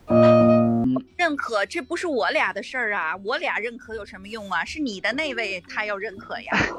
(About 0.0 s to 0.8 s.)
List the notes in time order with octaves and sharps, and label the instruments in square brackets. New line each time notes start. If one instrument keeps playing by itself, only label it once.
[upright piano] A#2 [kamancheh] D#5
[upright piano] A#2